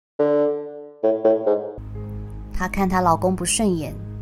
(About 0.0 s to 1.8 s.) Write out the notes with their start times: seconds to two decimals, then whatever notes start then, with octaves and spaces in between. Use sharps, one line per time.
0.19 D3
1.03 A2
1.24 A2
1.46 G#2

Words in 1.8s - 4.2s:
她看她老公不顺眼，